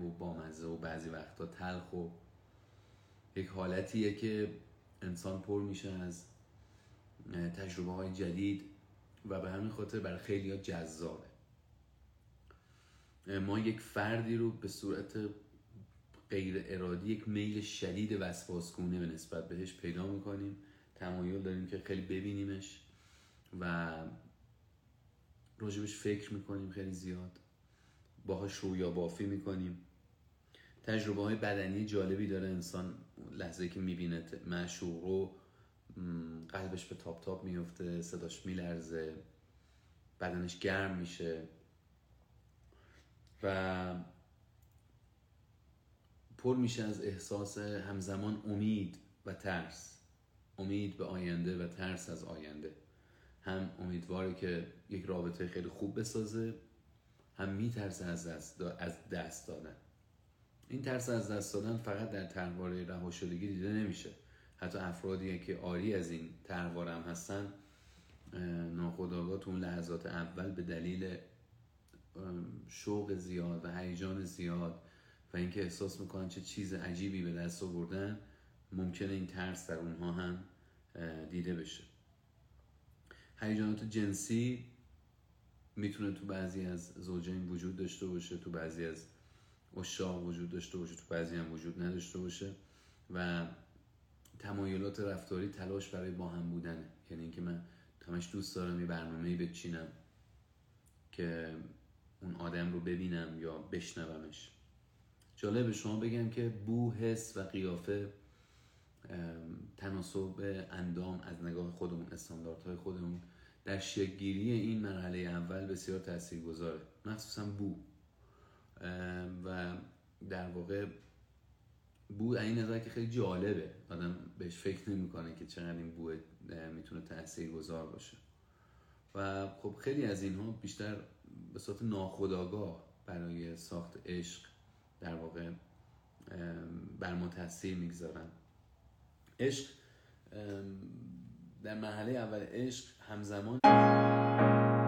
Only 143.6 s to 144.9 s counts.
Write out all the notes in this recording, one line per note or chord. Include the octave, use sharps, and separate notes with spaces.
A#2 G#3 C#4 G#5
A#2 G#3 C#4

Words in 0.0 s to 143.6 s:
و بامزه و بعضی وقتا تلخ و یک حالتیه که انسان پر میشه از تجربه های جدید. و به همین خاطر برای خیلی جذابه. ما یک فردی رو به صورت غیر ارادی یک میل شدید وسواسگونه به نسبت بهش پیدا می‌کنیم. تمایل داریم که خیلی ببینیمش و راجبش فکر می‌کنیم خیلی زیاد. باهاش رویا بافی می‌کنیم. تجربه های بدنی جالبی داره. انسان لحظه که می‌بینه معشوق رو قلبش به تاپ تاپ میفته صداش میلرزه بدنش گرم میشه. و پر میشه از احساس همزمان امید و ترس. امید به آینده و ترس از آینده. هم امیدواره که یک رابطه خیلی خوب بسازه هم میترسه از دست, از دست دادن. این ترس از دست دادن فقط در ترواره رهاشدگی دیده نمیشه. حتی افرادی که آری از این تروار هم هستن ناخداغا تو اون لحظات اول به دلیل شوق زیاد و هیجان زیاد و اینکه احساس می‌کنن چه چیز عجیبی به دست آوردن ممکنه این ترس در اونها هم دیده بشه. هیجانات جنسی می‌تونه تو بعضی از زوجین وجود داشته باشه تو بعضی از اشاق وجود داشته باشه تو بعضی هم وجود نداشته باشه و تمایلات رفتاری تلاش برای با هم بودنه. یعنی اینکه من همش دوست دارم یه برنامه‌ای بچینم که اون آدم رو ببینم یا بشنومش. جالب به شما بگم که بو حس و قیافه تناسب اندام از نگاه خودمون استانداردهای خودمون در شکلگیری این مرحله اول بسیار تأثیر گذاره مخصوصا بو. و در واقع بو این نظر که خیلی جالبه. آدم بهش فکر نمی‌کنه که چقدر این بو می‌تونه تأثیر گذار باشه. و خب خیلی از اینها بیشتر به صورت ناخودآگاه برای ساخت عشق در واقع بر ما تاثیر می‌گذارن. عشق در مرحله اول عشق همزمان